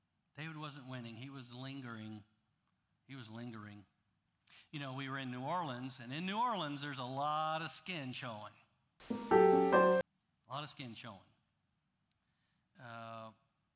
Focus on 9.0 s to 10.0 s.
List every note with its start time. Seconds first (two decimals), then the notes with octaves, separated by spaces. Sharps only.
9.10 A#3
9.31 F#3 G4 A4
9.52 C#4
9.72 F#3 C5 D5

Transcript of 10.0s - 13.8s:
A lot of skin showing. Uh,